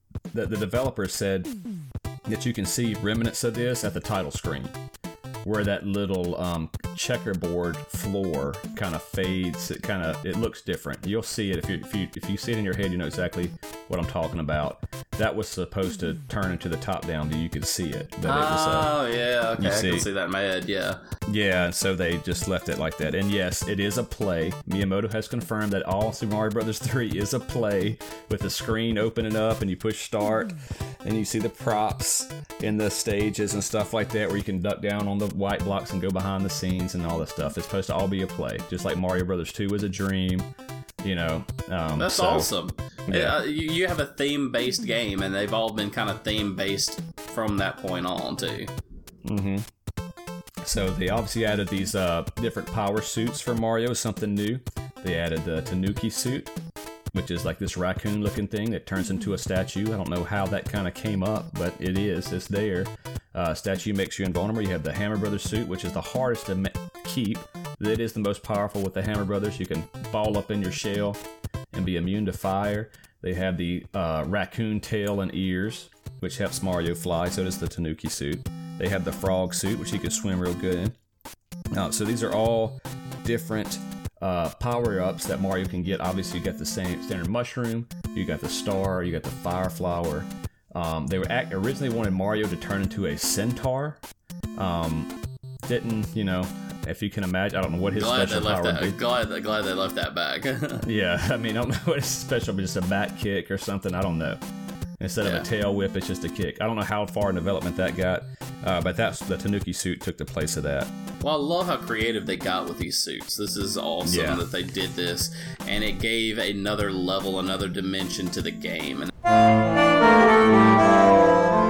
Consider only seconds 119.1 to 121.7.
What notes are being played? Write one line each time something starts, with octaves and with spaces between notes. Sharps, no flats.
A2 F4 F5
E3
D4 D5
A3 A#3 A#4
G4
A3 A4
A2
G3 G4
G2 E4
F3 E4
A3 F4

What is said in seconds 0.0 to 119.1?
That the developer said that you can see remnants of this at the title screen, where that little um, checkerboard floor kind of fades. It kind of it looks different. You'll see it if you if you if you see it in your head, you know exactly what I'm talking about. That was supposed to turn into the top-down view. You could see it, but it was. Uh, oh yeah, okay, I see. can see that in my head. Yeah, yeah, and so they just left it like that. And yes, it is a play. Miyamoto has confirmed that all Super Mario Brothers 3 is a play with the screen opening up and you push start and you see the props in the stages and stuff like that where you can duck down on the white blocks and go behind the scenes and all that stuff. It's supposed to all be a play, just like Mario Brothers 2 was a dream. You know, um, that's so- awesome. yeah. Uh, you, have a theme-based game, and they've all been kind of theme-based from that point on too. mm-hmm So they obviously added these uh, different power suits for Mario, something new. They added the Tanuki suit, which is like this raccoon-looking thing that turns into a statue. I don't know how that kind of came up, but it is. It's there. Uh, statue makes you invulnerable. You have the Hammer Brothers suit, which is the hardest to ma- keep. It is the most powerful with the Hammer Brothers. You can ball up in your shell and be immune to fire. They have the uh, raccoon tail and ears, which helps Mario fly. So does the Tanuki suit. They have the frog suit, which he can swim real good in. Uh, so these are all different uh, power ups that Mario can get. Obviously, you got the same standard mushroom, you got the star, you got the fire flower. Um, they were act- originally wanted Mario to turn into a centaur. Um, didn't you know? If you can imagine, I don't know what his Glad they special left power that. would be. Glad, glad they left that back. Yeah, I mean, I don't know what his special, but just a back kick or something. I don't know. Instead of a tail whip, it's just a kick. I don't know how far in development that got, uh, but that's the Tanuki suit took the place of that. Well, I love how creative they got with these suits. This is awesome Yeah. that they did this, and it gave another level, another dimension to the game, and